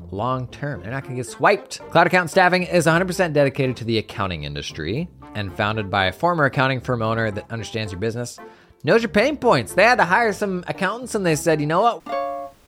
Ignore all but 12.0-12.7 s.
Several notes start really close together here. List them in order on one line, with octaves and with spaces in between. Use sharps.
D4 F5 C#5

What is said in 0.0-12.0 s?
long term. They're not going to get swiped. Cloud Accountant Staffing is 100% dedicated to the accounting industry and founded by a former accounting firm owner that understands your business, knows your pain points. They had to hire some accountants and they said, you know what?